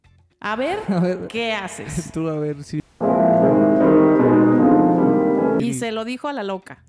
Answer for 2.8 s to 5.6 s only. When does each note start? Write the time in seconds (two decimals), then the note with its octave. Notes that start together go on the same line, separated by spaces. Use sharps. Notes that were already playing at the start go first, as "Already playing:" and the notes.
3.00 A#2 F3 G#3 C4 E4
3.40 C3 D#3 G#3 C4 E4
3.80 D#3 G3 C4 D#4
4.19 B2 G#3 C4 D#4
4.58 D3 F3 G#3 C4 D#4
4.98 C3 D#3 G3 A#3
5.37 E3 A3 C#4